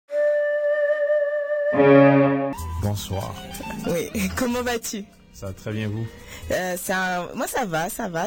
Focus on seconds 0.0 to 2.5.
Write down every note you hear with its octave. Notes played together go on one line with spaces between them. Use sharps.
D5
C#3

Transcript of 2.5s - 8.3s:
Bonsoir. Oui, comment vas-tu? Ça va très bien vous? Euh, un- moi ça va, ça va.